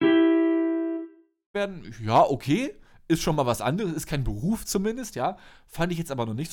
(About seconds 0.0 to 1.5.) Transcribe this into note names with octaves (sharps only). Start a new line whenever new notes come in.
E4 G4